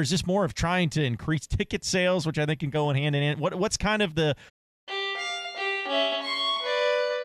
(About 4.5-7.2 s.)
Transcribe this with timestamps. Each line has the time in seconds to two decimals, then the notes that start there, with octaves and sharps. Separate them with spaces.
4.88 G4
5.17 F5
5.57 G4
5.87 C#4 E5
6.22 C6 C#6
6.62 B4 D5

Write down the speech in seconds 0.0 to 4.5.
is this more of trying to increase ticket sales, which I think can go in hand in hand? What what's kind of the